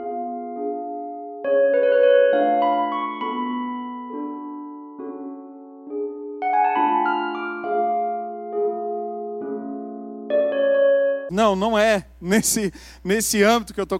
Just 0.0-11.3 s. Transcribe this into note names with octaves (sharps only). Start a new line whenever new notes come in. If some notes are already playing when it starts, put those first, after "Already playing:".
Already playing: B3 F4 G#4 F5
D4 G#4
C#4 G#4 C#5
B4
C#5
B4
C#5
A3 D4 F4 A4 F5
B5
C#6
B3 F#4 A4 B5
D4 F#4 A4
C#4 F#4 A4
D4 G#4
F#5
G#5
A5
A3 D4 F4 B5
F6
D6
A3 F4 G#4 F5
A3 F4 G#4
A3 C#4 F4 G#4
C#4 F#4 A4 D5
C#5
C#5